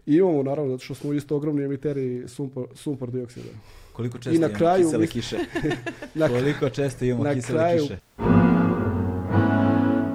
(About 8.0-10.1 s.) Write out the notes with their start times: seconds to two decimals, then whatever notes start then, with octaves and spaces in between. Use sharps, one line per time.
8.21 G#1 G#2 F3 A#3 B3
8.73 F#2 A2
9.28 G#2 E3 A3 B3 C#4